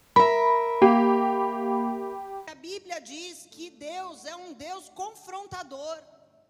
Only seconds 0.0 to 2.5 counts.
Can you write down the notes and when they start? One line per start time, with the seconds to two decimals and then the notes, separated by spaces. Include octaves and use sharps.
0.16 A#4 E5 B5
0.82 A#3 G4